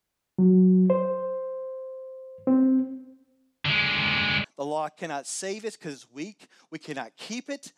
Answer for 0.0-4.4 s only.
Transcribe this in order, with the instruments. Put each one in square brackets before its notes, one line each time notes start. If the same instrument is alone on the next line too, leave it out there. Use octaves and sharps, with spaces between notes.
[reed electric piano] F#3
C5
C4
[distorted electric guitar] D3 G#3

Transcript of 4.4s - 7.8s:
The law cannot save us because it's weak. We cannot keep it.